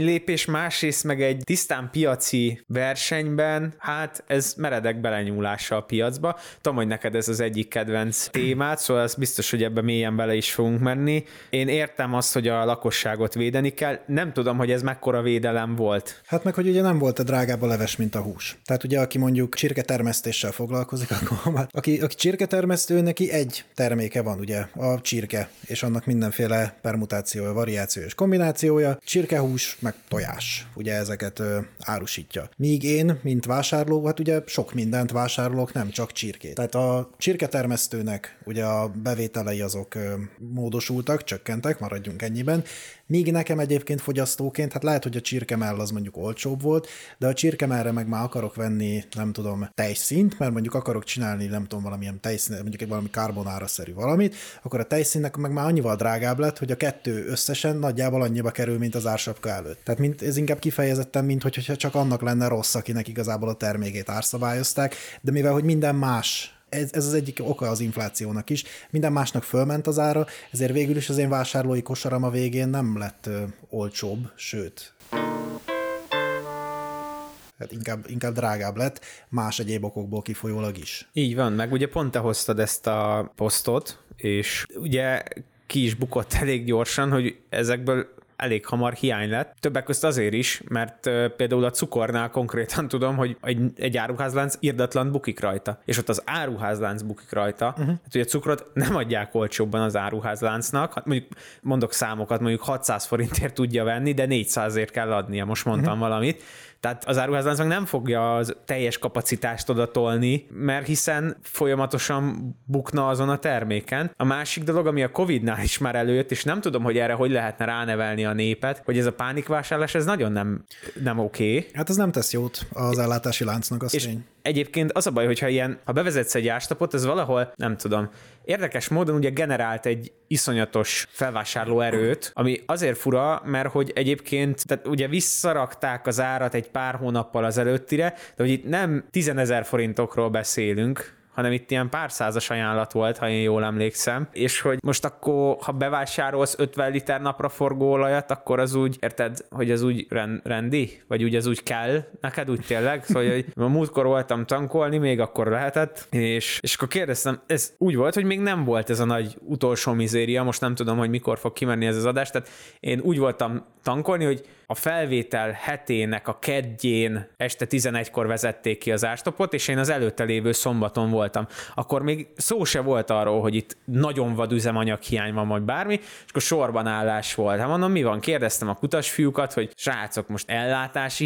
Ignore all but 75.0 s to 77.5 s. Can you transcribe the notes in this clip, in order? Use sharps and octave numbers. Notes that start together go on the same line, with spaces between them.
A#2 D3 D#4
E4 C5
D3 C5 A5
D4